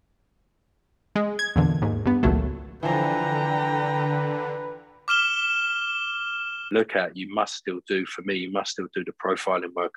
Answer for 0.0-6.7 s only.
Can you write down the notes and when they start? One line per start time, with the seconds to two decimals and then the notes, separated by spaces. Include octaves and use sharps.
1.16 G#3
1.39 G#6
1.56 E2 A#2 D3
1.82 D#2 G#2
2.06 G2 B3
2.23 G#1 C#2 A#2 F#3 A3
2.83 D3 E3 F3 B4 G5 A#5
5.08 D6 F6 E7 G7